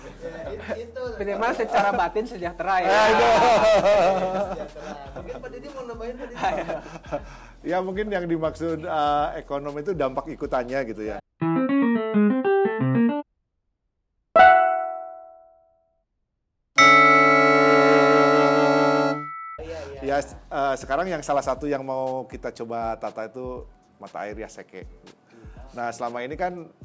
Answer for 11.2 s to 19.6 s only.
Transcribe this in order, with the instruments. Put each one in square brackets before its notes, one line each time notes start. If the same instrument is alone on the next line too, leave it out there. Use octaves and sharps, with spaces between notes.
[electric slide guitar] E3
C4
C#4
A#3
A3
G#3
C4
G4
A3
C3
A#3
D4
[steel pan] E5 F#5
[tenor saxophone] D3 [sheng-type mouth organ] C#4 E5 [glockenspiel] E6 B6 C#7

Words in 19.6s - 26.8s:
Ya, iya, iya. Ya s- eh, sekarang yang salah satu yang mau kita coba tata itu mata air ya seke. Nah selama ini kan